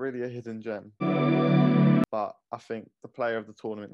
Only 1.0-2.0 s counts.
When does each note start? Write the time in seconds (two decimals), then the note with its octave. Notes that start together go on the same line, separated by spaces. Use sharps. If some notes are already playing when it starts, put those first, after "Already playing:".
Already playing: D3 F#3 B3 E4 D6
1.49 D3 F#3 A3 E4